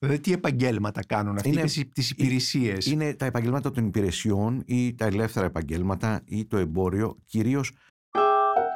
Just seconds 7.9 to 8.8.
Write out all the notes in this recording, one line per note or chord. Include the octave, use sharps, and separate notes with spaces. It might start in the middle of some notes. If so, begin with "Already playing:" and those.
G#4 E5 G5 D6
A#4 F#5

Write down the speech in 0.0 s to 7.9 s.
Δηλαδή τι επαγγέλματα κάνουν αυτοί είναι, τις υπηρεσίες; Είναι τα επαγγέλματα των υπηρεσιών ή τα ελεύθερα επαγγέλματα ή το εμπόριο, κυρίως